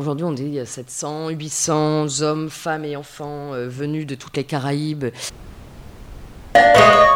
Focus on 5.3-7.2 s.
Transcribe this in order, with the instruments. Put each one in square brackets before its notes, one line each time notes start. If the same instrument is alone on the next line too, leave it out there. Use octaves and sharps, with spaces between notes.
[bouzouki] D4 [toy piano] F5
[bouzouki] G#3 A3 B3 [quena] D#5
[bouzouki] C#5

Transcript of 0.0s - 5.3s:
Aujourd'hui, on dit 700, 800 hommes, femmes et enfants euh, venus de toutes les Caraïbes